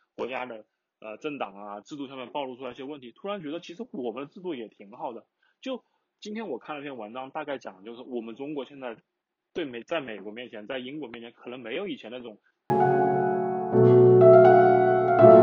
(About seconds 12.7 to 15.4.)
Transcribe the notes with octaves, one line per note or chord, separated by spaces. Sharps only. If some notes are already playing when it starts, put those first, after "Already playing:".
Already playing: C#3 F#3 A3 G#5
F#5
B2 F#3 A3
E5
F5
F#5
F5
A#2 F#3 A3 E5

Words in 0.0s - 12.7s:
国家的呃政党啊制度上面暴露出来一些问题，突然觉得其实我们的制度也挺好的。就今天我看了一篇文章，大概讲就是我们中国现在对美在美国面前，在英国面前可能没有以前那种